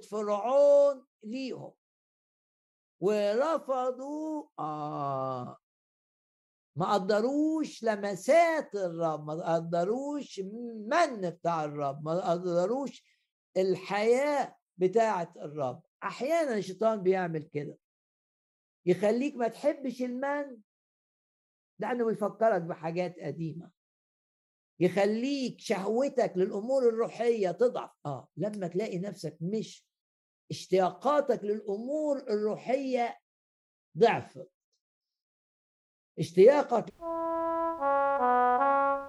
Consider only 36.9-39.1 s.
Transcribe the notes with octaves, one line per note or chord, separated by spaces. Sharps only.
E4
C#4
B3
C#4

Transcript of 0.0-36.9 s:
فرعون ليهم. ورفضوا آه ما قدروش لمسات الرب ما قدروش من بتاع الرب ما قدروش الحياة بتاعة الرب. أحيانا الشيطان بيعمل كده. يخليك ما تحبش المن لأنه بيفكرك بحاجات قديمة. يخليك شهوتك للأمور الروحية تضعف. آه لما تلاقي نفسك مش اشتياقاتك للأمور الروحية ضعفت. اشتياقك